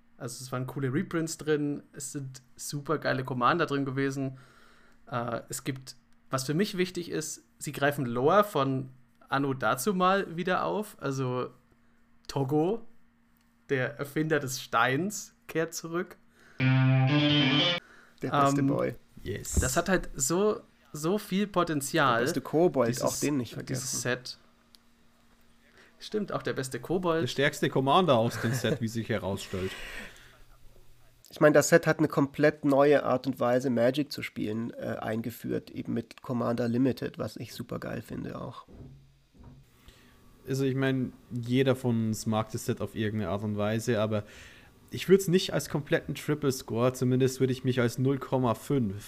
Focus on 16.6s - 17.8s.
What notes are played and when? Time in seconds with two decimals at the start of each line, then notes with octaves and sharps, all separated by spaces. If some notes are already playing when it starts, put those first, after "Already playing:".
Already playing: C3
17.09 D3
17.19 D3
17.30 D3
17.41 C3
17.50 D3
17.60 F3